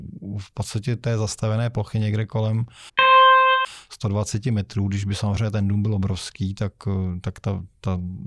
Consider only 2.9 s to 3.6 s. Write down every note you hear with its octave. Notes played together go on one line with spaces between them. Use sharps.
C5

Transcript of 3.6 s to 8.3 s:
120 metrů. Když by samozřejmě ten dům byl obrovský, tak, e, tak ta, ta